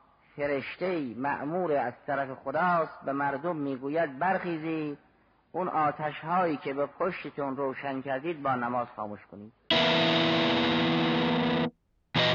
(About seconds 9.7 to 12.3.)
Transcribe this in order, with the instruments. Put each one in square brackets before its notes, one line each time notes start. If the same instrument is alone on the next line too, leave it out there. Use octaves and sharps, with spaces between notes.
[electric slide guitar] E3 A#3 B3 E4
A#2 E3 F#4 B4 C5 D#5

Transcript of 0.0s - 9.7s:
فرشته معمور از طرف خداست به مردم می‌گوید برخیزید اون آتش هایی که به پشتتون روشن کردید با نماز خاموش کنید.